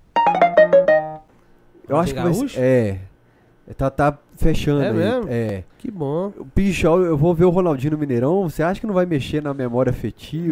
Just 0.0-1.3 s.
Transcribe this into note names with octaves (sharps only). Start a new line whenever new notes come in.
A#5
F3 G#5
F#5
F5
F3 D#5
C#5
D#3 D#5